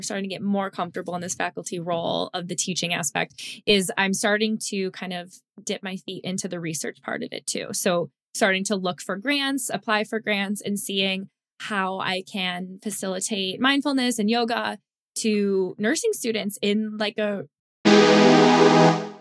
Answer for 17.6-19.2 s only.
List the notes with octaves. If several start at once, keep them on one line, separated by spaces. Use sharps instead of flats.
E3 G#3 B3 D#4 G4 G#4